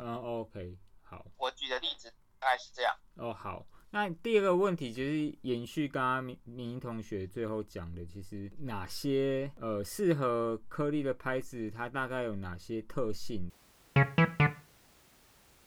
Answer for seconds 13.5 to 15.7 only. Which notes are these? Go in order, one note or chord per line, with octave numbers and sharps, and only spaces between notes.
C#3
E3
D3